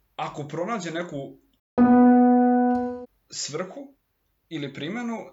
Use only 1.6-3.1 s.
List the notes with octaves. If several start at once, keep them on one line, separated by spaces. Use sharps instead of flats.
B3